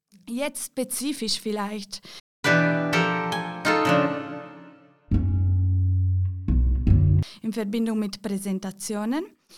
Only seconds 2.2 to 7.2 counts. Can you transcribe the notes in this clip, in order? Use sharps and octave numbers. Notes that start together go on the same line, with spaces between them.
B2 E3 D4 G4 B4
F3 G4 A4 A#4
G#5
D#4 F4 A4
C#3 F3 D4
F#2 C#4
B1 A#2
F#2 D3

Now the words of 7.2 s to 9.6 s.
in Verbindung mit Präsentationen.